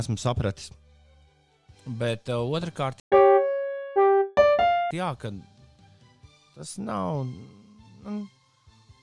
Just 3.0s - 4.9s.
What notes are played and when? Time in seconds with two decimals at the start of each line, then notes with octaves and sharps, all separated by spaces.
3.12 G4 C#5
3.96 G4
4.37 D5
4.59 F5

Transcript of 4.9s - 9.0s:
jā, ka tas nav. Nu,